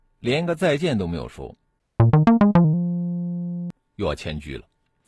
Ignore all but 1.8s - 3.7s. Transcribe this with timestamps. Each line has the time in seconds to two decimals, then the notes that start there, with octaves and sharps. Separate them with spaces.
2.00 A#2
2.13 D#3
2.27 A#3
2.41 G#3
2.55 F3
2.64 D#3
2.73 F3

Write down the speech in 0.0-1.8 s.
连个再见都没有说，